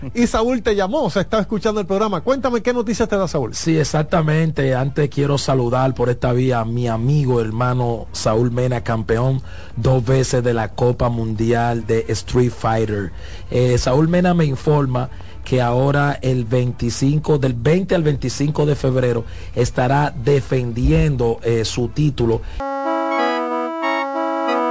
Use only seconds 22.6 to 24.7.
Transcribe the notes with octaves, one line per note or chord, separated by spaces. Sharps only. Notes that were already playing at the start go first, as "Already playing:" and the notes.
Already playing: C#4
E4
C#6
B3 G#5 B5
E4
C#4 A#5 C#6
E4
B3 B5 D#6